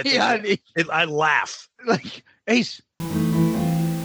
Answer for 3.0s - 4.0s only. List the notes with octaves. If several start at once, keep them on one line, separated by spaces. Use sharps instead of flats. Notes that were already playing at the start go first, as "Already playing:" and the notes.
Already playing: E3
A3 D#4
E3 E4
C4 F4